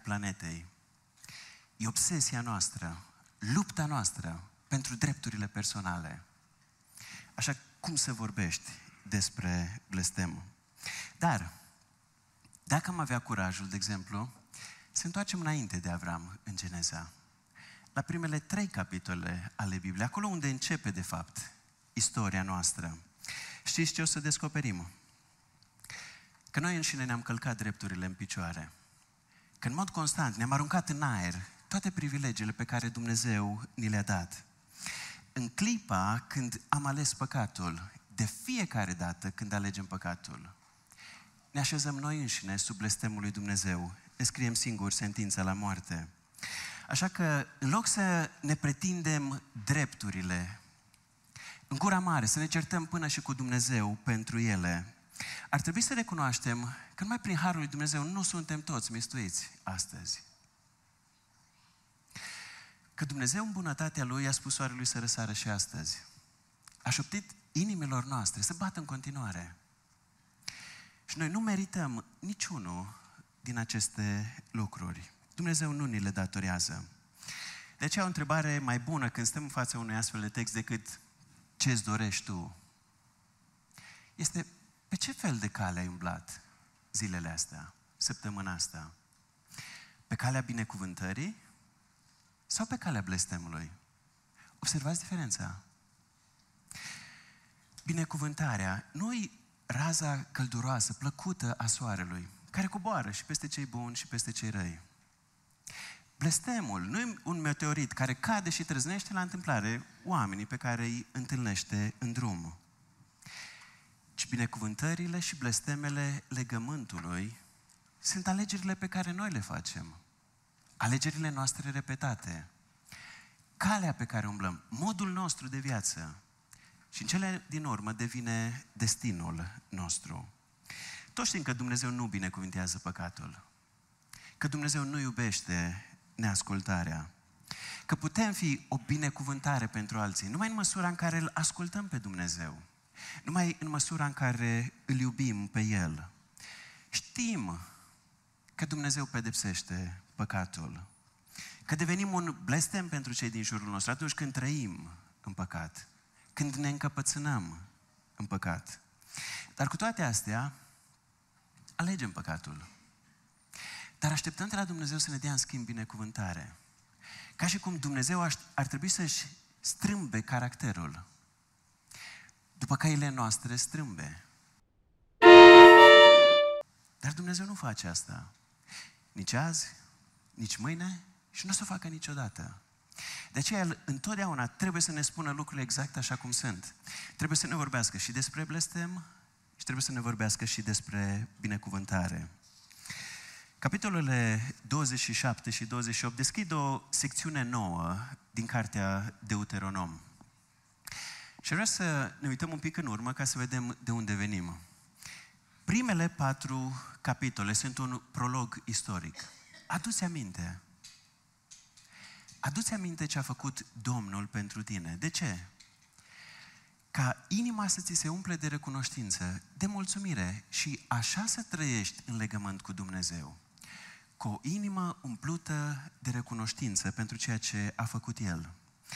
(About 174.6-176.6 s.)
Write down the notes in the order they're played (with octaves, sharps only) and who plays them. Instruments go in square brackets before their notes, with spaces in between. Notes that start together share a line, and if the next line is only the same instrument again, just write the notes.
[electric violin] F4 D#5 [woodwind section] A4 A#5
[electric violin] D5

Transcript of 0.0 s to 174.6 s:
planetei e obsesia noastră, lupta noastră pentru drepturile personale. Așa cum să vorbești despre blestem? Dar dacă am avea curajul, de exemplu, să întoarcem înainte de Avram în Geneza, la primele trei capitole ale Bibliei, acolo unde începe, de fapt, istoria noastră. Știți ce o să descoperim? Că noi înșine ne-am călcat drepturile în picioare. Că în mod constant ne-am aruncat în aer toate privilegiile pe care Dumnezeu ni le-a dat. În clipa când am ales păcatul, de fiecare dată când alegem păcatul, ne așezăm noi înșine sub blestemul lui Dumnezeu. Ne scriem singuri sentința la moarte. Așa că, în loc să ne pretindem drepturile, în gura mare, să ne certăm până și cu Dumnezeu pentru ele, ar trebui să recunoaștem că numai prin Harul lui Dumnezeu nu suntem toți mistuiți astăzi. Că Dumnezeu în bunătatea Lui a spus soarelui să răsară și astăzi. A șoptit inimilor noastre să bată în continuare. Și noi nu merităm niciunul din aceste lucruri. Dumnezeu nu ni le datorează. De aceea o întrebare mai bună când stăm în fața unui astfel de text decât ce îți dorești tu, este pe ce fel de cale ai umblat zilele astea, săptămâna asta? Pe calea binecuvântării sau pe calea blestemului? Observați diferența. Binecuvântarea nu raza călduroasă, plăcută a soarelui, care coboară și peste cei buni și peste cei răi. Blestemul nu e un meteorit care cade și trăznește la întâmplare oamenii pe care îi întâlnește în drum. Ci binecuvântările și blestemele legământului sunt alegerile pe care noi le facem. Alegerile noastre repetate. Calea pe care umblăm, modul nostru de viață, și în cele din urmă devine destinul nostru. Toți știm că Dumnezeu nu binecuvintează păcatul. că Dumnezeu nu iubește neascultarea. Că putem fi o binecuvântare pentru alții, numai în măsura în care îl ascultăm pe Dumnezeu. Numai în măsura în care îl iubim pe El. Știm că Dumnezeu pedepsește păcatul. Că devenim un blestem pentru cei din jurul nostru atunci când trăim în păcat. Când ne încăpățânăm în păcat. Dar cu toate astea, alegem păcatul. Dar așteptăm de la Dumnezeu să ne dea în schimb binecuvântare. Ca și cum Dumnezeu ar trebui să-și strâmbe caracterul. După căile noastre strâmbe.